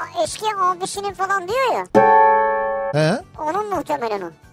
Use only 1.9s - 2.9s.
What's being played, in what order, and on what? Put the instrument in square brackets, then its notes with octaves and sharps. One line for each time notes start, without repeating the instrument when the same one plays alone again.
[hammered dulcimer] A4 C#5 G5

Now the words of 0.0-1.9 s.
O eski abisinin falan diyor ya.